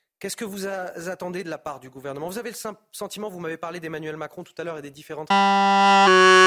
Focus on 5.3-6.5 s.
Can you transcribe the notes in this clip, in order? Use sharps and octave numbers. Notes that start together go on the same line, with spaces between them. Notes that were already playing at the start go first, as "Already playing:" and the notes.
Already playing: G3
F#3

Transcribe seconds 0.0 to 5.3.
Vous attendez de la part du gouvernement? Vous avez le sentiment, vous m'avez parlé d'Emmanuel Macron tout à l'heure et des différentes